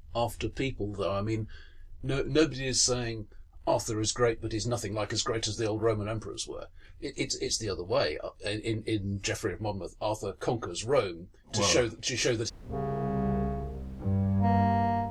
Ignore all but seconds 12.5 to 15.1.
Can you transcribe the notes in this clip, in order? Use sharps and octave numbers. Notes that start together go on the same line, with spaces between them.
C2 C#3
G2
A#3